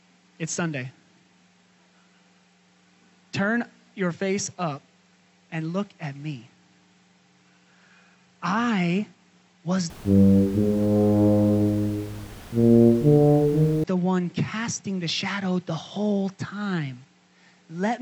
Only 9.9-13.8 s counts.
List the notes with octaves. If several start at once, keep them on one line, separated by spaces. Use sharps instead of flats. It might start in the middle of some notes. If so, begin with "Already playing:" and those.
G2
G#2
A#2
D3
D#3